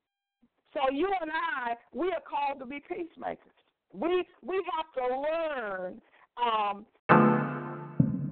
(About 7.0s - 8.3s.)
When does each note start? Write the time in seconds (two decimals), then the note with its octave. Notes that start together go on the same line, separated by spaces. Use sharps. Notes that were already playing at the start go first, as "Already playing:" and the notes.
7.09 D3 F3 G#3 A3 B3 A4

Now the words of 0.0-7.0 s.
So you and I, we are called to be peacemakers. We we have to learn um,